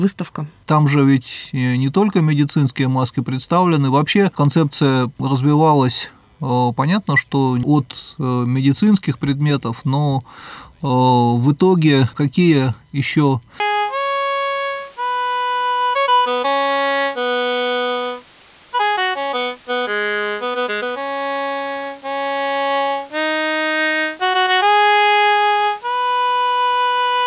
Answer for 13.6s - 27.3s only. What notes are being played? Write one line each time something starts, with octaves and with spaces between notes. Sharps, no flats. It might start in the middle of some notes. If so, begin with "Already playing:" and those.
Already playing: G#4
C#5
B4
C#5
B4
B3
C#4
B3
B4
G#4
F#4
C#4
B3
B3
G#3
B3
B3
G#3
B3
C#4
C#4
D#4
F#4
F#4
F#4
G#4
B4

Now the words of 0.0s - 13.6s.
выставка. Там же ведь не только медицинские маски представлены, вообще концепция развивалась э, Понятно, что от э, медицинских предметов, но Э, в итоге какие еще